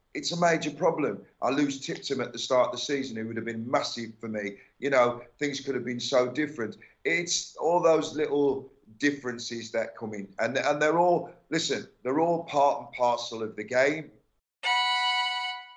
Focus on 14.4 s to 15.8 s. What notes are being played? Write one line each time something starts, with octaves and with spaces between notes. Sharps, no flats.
F#5 B5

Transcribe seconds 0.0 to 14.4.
It's a major problem. I lose Tipton at the start of the season. It would have been massive for me. You know, things could have been so different. It's all those little differences that come in, and and they're all listen. They're all part and parcel of the game